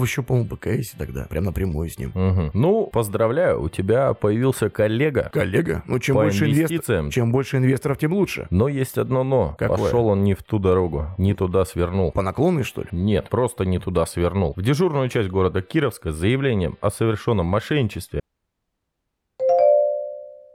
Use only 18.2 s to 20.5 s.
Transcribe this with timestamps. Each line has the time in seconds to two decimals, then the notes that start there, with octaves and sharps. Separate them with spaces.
19.40 C5
19.49 F5
19.59 D5